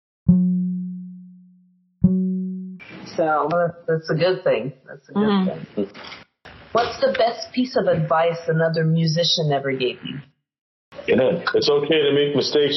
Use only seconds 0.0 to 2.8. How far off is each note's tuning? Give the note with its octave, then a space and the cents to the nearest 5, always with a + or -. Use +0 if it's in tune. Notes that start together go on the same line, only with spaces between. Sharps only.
F#3 -35
F#3 +10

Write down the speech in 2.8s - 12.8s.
So well, that's a good thing. That's a good mm-hmm. thing. What's the best piece of advice another musician ever gave you? Yeah, it's okay to make mistakes.